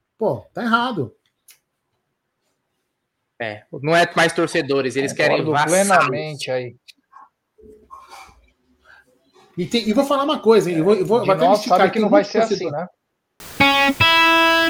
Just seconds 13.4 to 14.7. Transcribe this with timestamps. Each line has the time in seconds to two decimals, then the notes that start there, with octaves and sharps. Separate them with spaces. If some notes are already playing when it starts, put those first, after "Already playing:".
13.61 C#4
14.01 E4